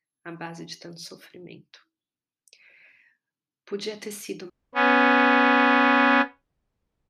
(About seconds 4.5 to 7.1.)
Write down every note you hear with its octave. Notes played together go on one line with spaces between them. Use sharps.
B3 C#4